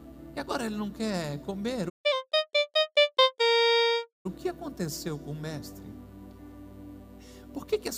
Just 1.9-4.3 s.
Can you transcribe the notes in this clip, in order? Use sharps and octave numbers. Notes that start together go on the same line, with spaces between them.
D5
C5
D#5
D5
D#5
D5
C5
A#4